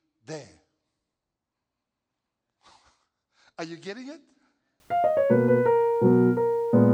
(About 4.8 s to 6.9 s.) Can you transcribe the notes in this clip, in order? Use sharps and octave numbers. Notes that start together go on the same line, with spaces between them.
F5
D#5
C#5
B2 A#3 B4
B4
A#4
B2 F#3 B3
A#4
A#2 G#3 B3